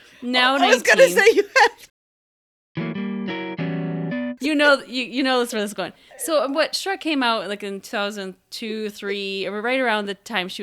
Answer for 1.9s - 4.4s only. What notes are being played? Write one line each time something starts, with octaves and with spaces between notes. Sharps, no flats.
E3 F#3 A3 A#3
G3 A#3
F#3 E4 A#4
E3 F#3 G3 B3 C#4
B3 D5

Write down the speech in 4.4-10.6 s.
you know, you, you know this where this is going. So what Shrek came out like in 2002, three, or right around the time she